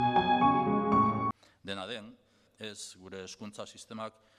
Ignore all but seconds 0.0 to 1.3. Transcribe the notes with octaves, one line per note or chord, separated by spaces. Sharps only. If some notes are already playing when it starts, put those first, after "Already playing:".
Already playing: B2 G#5
F#3 G#5
C#3 C#6
G#3
A2 C#6